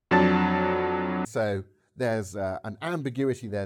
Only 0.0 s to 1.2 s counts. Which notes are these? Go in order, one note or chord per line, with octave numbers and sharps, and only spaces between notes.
F2 F#3 D4 A5 A6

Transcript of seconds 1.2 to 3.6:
so there's uh, an ambiguity there